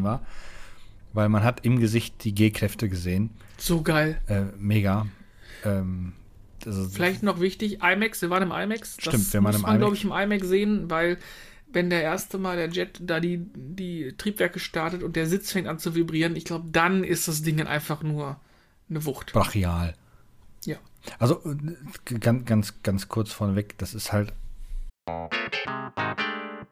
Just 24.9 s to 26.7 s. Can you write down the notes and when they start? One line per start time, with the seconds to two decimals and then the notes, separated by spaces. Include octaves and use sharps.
25.08 E2
25.32 A3 B3 F4 A#4 C#5 E5
25.52 G#4 A4 C5 C#5 F#5 G5
25.67 C3 G#3
25.97 G#2 C3 D#3 G#3 D#4 F#4
26.18 G#3 A3 D4 G4 D5 G5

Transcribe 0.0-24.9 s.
war weil man hat im Gesicht die G-Kräfte gesehen. So geil. Äh, mega. Ähm, Also, Vielleicht noch wichtig, IMAX, wir waren im IMAX. Das stimmt, wenn man muss man, glaube ich, im IMAX sehen, weil wenn der erste Mal der Jet da die, die Triebwerke startet und der Sitz fängt an zu vibrieren, ich glaube, dann ist das Ding einfach nur eine Wucht. Brachial. Ja. Also ganz, ganz, ganz kurz vorneweg, das ist halt,